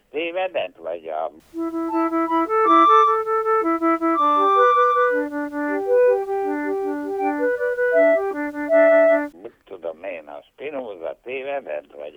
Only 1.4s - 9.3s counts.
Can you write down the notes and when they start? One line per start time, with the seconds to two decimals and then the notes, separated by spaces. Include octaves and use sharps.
1.51 E4
1.70 E4
1.90 E4 A5
2.08 E4
2.27 E4 B5
2.45 A4
2.65 E4 D6
2.84 A4
3.03 A4
3.22 A4
3.41 A4
3.60 E4
3.79 E4
3.97 E4
4.16 D4 D6
4.35 G4
4.53 B4
4.72 B4
4.92 B4
5.10 D4
5.29 D4
5.48 D4
5.67 G4
5.86 B4
6.05 G4
6.23 G4
6.42 D4
6.61 G4
6.80 D4
6.99 G4
7.18 D4 G5
7.36 B4
7.55 B4 D5
7.74 B4
7.93 D4 E5
8.13 G4
8.30 D4
8.50 D4
8.68 D4 E5
8.88 D4
9.06 D4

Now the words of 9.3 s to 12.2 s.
mit tudom én, a Spinoza tévedett, vagy